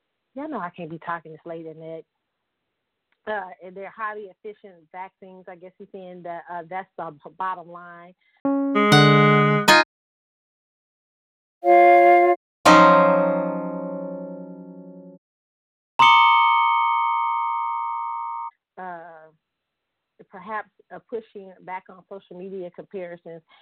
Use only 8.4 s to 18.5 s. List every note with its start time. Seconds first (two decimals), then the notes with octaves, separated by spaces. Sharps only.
8.45 C#4
8.75 G#3
8.92 D3 F#5
9.68 D#4 F4 G#5
11.64 F4 C#5 F5
12.65 F3 F#3 C#4 D#4 C5
15.99 A#5 C6 D6 D#6 C#7 G7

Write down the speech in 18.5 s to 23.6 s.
Uh, perhaps uh, pushing back on social media comparisons